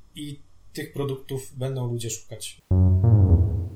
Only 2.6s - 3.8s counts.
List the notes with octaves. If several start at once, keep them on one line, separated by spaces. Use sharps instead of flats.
F#2
A#2
G#2
F#2
E2